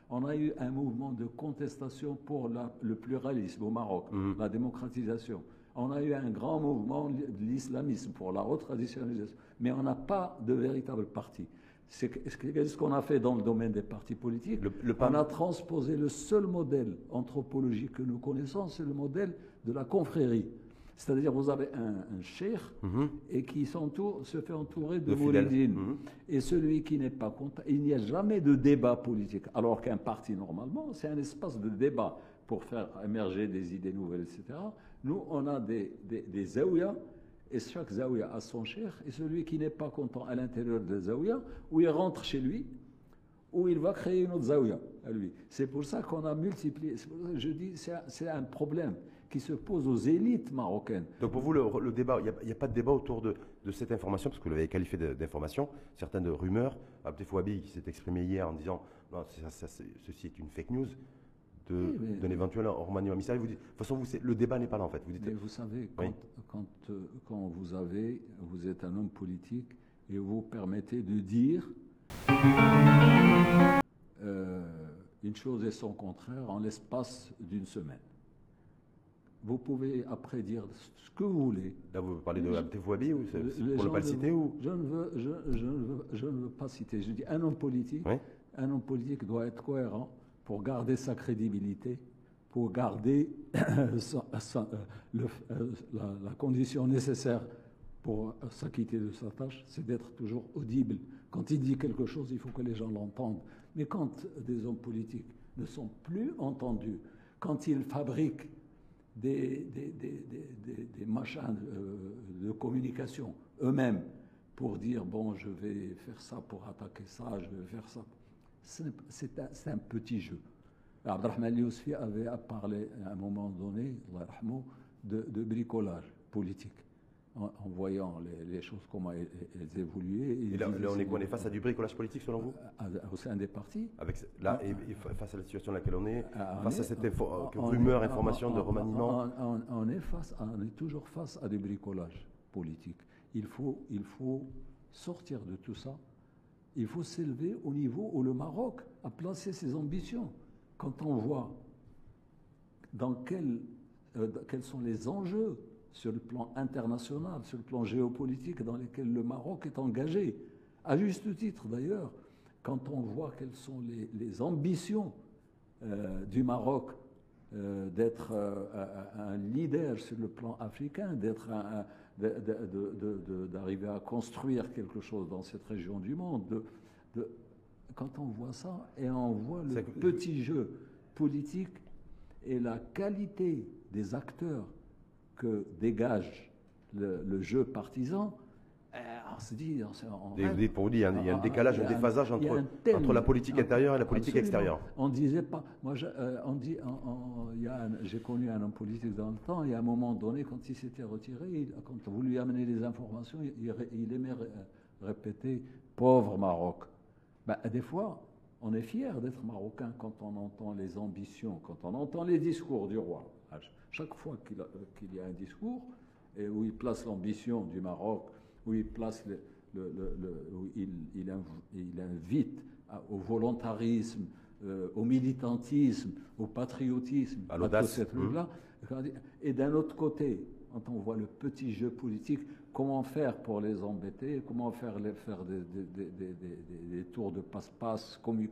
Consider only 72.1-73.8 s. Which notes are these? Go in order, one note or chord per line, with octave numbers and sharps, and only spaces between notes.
C#3 G4
C#3
A3 A#4
D3
C#4 A4
A#3 A#4
G4
F3 A4
G4
F3 F4
F3
C#4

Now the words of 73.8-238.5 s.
euh, une chose et son contraire en l'espace d'une semaine. Vous pouvez après dire ce que vous voulez. Là, vous parlez de Abdefouabi ou pour ne pas le citer ou je ne, veux, je, je, ne veux, je ne veux pas citer. Je dis un homme politique, un homme politique doit être cohérent pour garder sa crédibilité pour garder euh, euh, la, condition nécessaire pour s'acquitter de sa tâche, c'est d'être toujours audible. Quand il dit quelque chose, il faut que les gens l'entendent. Mais quand des hommes politiques ne sont plus entendus, quand ils fabriquent des, machins de, communication eux-mêmes pour dire, bon, je vais faire ça pour attaquer ça, je vais faire ça, c'est un, un petit jeu. Abdelrahman Yousfi avait parlé à un moment donné, de, de bricolage politique. En, voyant les, choses, comment elles, évoluaient. Et là, on, est, face à du bricolage politique, selon vous Au sein des partis. Avec, là, et, face à la situation dans laquelle on est, ah, face à cette rumeur, information de remaniement on, est face, on est toujours face à des bricolages politiques. Il faut, il faut sortir de tout ça. Il faut s'élever au niveau où le Maroc a placé ses ambitions quand on voit dans quel, euh, quels sont les enjeux sur le plan international, sur le plan géopolitique dans lesquels le Maroc est engagé, à juste titre d'ailleurs, quand on voit quelles sont les, ambitions euh, du Maroc euh, d'être un leader sur le plan africain, d'être d'arriver à construire quelque chose dans cette région du monde, de quand on voit ça et on voit le petit jeu politique et la qualité des acteurs que dégage le, jeu partisan, eh, on se dit. On, pour vous dire, il y a un décalage, un, déphasage entre, entre la politique intérieure et la politique extérieure. On disait pas. Moi, euh, on dit, j'ai connu un homme politique dans le temps, et à un moment donné, quand il s'était retiré, quand vous lui amenez les informations, il, il aimait répéter pauvre Maroc bah, Des fois, on est fier d'être marocain quand on entend les ambitions, quand on entend les discours du roi. Chaque fois qu'il y a un discours et où il place l'ambition du Maroc, où il place le, où il, il, invite au volontarisme, euh, au militantisme, au patriotisme, à l'audace. là Et d'un autre côté, quand on voit le petit jeu politique, comment faire pour les embêter, comment faire, les, faire des, tours de passe-passe